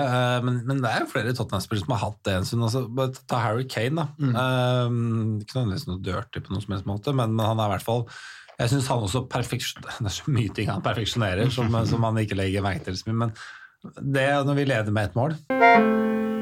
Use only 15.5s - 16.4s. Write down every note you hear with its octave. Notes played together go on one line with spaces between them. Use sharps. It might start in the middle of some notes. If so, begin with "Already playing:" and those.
Already playing: C4
A#4 F5
A3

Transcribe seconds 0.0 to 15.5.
Eh, Men, men det er jo flere Tottenham-spillere som har hatt det en stund. Altså, ta Harry Kane, da. Eh, ikke nødvendigvis noe dirty på noen som helst måte, men, men han er i hvert fall Jeg syns han også perfeksjon- Det er så mye ting han perfeksjonerer som, som han ikke legger merke til. Men det når vi leder med ett mål,